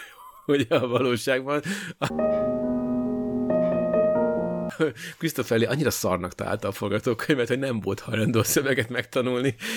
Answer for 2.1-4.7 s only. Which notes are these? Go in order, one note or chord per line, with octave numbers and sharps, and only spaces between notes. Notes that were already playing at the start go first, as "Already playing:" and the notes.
Already playing: D#2
G#3 D#5
B2
B3
B2
G#3
B2
F3 D#5
A#2 D#5
A3 D#5
A#2 A#4
F3